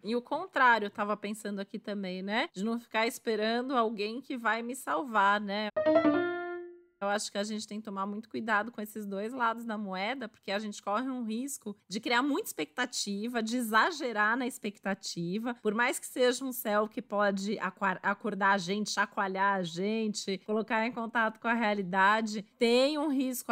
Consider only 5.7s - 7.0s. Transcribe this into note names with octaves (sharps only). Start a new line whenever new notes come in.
D#5
D#4
E5
D4
F4